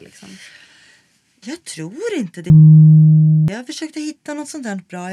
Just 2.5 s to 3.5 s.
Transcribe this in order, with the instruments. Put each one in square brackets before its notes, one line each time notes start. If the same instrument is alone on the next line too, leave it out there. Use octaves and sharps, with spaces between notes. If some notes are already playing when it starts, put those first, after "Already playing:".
Already playing: [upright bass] D#3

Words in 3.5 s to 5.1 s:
Jag försökte hitta något sånt där bra.